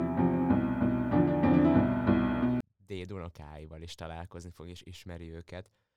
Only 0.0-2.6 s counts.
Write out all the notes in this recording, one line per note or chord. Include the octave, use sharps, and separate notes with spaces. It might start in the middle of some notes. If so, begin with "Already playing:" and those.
Already playing: E2 C3 F3 E4
E2 C3 F3 C4
C4
C2 B2
C2 B2
E2 D3 F3 D4
D4
E2 D3 F3 C4
D4
E4
C2 B2
C2 B2
B2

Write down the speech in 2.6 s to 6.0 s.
déd unokáival is találkozni fog, és ismeri őket,